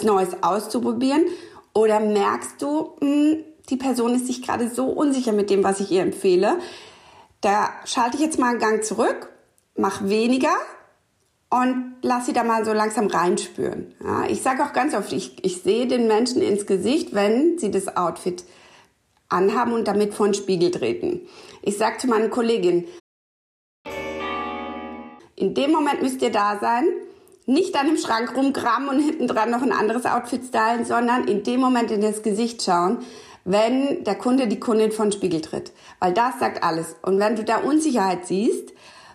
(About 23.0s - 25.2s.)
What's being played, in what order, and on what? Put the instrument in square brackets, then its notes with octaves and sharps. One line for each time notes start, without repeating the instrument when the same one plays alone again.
[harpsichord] D#2 D5 [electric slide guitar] D4 C#5
[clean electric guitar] B3 C#4 G4